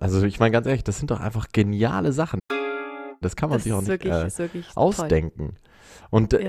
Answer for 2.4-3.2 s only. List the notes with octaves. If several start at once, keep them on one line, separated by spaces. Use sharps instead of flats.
C#4 D4 G#4 F5